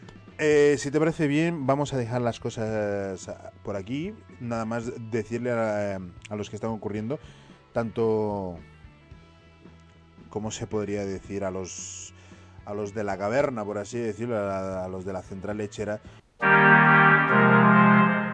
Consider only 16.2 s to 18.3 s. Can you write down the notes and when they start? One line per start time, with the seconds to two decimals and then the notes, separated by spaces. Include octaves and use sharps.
16.41 D#3 G3 A#3 C#4 G4
16.85 G4
17.29 C3 F3 G#3 A#4
17.73 C5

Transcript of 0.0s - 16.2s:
Eh, si te parece bien, vamos a dejar las cosas por aquí. Nada más decirle a, los que están ocurriendo, tanto como se podría decir a los a los de la caverna, por así decirlo, a los de la central lechera,